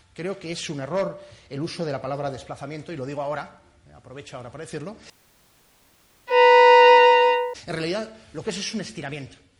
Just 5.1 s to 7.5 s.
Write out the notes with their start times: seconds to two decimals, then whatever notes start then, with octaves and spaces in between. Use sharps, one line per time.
6.30 B4 A#5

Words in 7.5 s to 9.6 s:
En realidad, lo que es es un estiramiento.